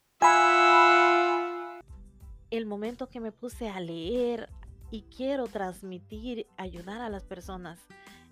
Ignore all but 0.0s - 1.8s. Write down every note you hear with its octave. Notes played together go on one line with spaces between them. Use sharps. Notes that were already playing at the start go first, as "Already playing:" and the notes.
F4 E5 F#5 G#5 B5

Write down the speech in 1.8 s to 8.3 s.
el momento que me puse a leer y quiero transmitir, ayudar a las personas